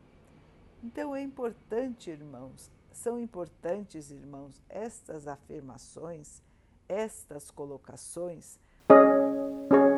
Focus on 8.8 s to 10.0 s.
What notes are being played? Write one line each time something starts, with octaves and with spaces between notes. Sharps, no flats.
C#4 G#4 C#5 D#5
C#4 G#4 C#5